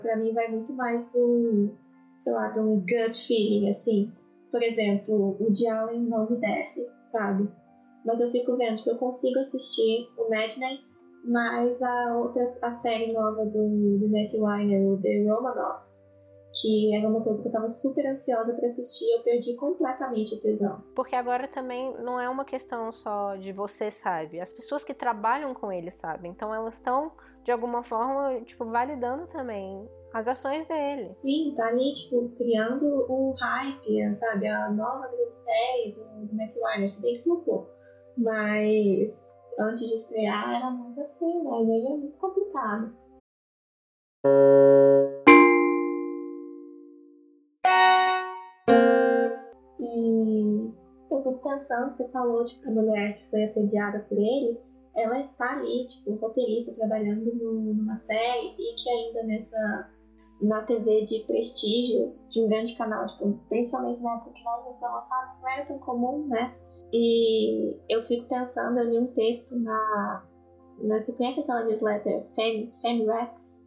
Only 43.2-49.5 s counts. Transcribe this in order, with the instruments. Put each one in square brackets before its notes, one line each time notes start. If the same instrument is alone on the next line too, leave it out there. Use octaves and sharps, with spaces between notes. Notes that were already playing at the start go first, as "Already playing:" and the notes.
[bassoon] C#3
[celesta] D4 F4 A#4 C6 C7 D7
[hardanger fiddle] F#4 A#5 [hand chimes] F#5
[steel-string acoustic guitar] A#3 C4